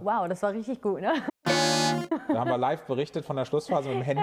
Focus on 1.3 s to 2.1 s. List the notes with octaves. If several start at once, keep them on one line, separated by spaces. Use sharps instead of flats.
D#2 B3 D4 F4 C#5 G#5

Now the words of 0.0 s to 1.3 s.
Wow, das war richtig gut, ne?